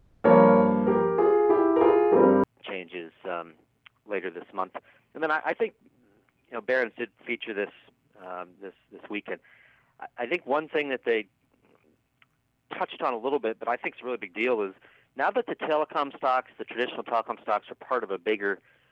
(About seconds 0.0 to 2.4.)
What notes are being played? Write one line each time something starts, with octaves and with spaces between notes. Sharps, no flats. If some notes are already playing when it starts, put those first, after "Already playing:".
G2 F3 A#3 A#4 C#5
G4 A#4
F4 G#4
E4 G4
A#4
F4 G#4
G2 G3 C4 G4 A#4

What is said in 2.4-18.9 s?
changes um, later this month. And then I, I think you know Barron's did feature this um, this this weekend. I, I think one thing that they touched on a little bit, but I think it's a really big deal, is now that the telecom stocks, the traditional telecom stocks, are part of a bigger